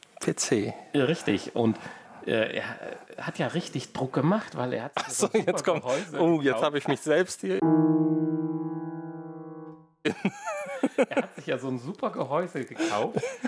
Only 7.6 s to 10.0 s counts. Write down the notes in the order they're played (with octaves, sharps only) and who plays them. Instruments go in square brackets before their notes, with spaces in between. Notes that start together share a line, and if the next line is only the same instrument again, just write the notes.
[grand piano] D#3 E3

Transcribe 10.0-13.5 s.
In, Er hat sich ja so ein super Gehäuse gekauft